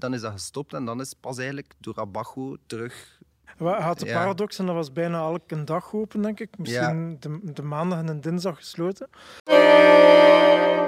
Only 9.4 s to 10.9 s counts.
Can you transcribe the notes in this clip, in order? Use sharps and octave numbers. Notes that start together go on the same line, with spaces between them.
F3 D4 D#4 G4 C5